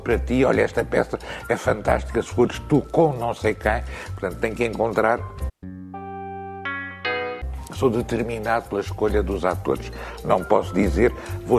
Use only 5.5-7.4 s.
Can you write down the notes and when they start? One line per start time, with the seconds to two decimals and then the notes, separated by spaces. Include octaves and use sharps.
5.63 F#2
5.94 G4
6.65 C#4
7.05 B2 D#4 G#4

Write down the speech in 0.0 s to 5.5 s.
para ti, olha, esta peça é fantástica, se fores tu com não sei quem. Portanto, tenho que encontrar